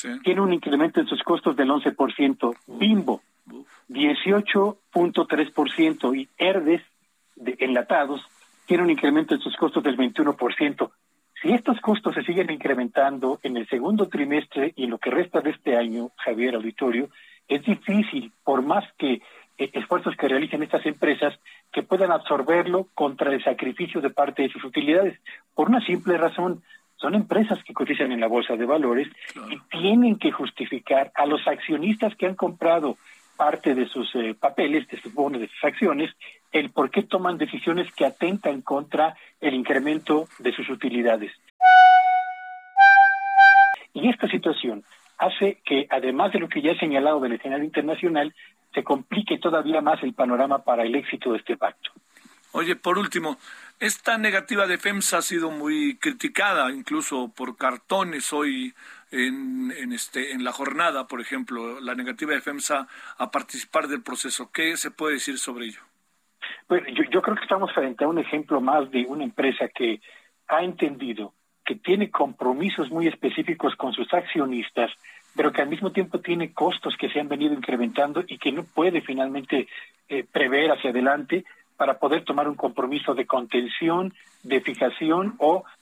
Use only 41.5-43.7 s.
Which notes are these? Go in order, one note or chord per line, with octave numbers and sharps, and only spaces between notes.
F#5
G5
G5